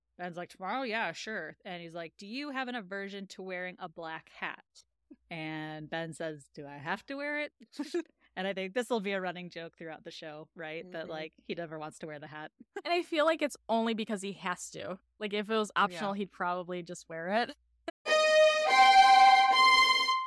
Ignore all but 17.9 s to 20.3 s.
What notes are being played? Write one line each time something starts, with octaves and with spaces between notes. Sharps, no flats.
D#5
G5 C6
C6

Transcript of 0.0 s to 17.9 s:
Ben's like, Tomorrow? Yeah, sure. And he's like, Do you have an aversion to wearing a black hat? And Ben says, Do I have to wear it? and I think this will be a running joke throughout the show, right? That Mhm. like he never wants to wear the hat. And I feel like it's only because he has to. Like if it was optional, he'd probably just wear it.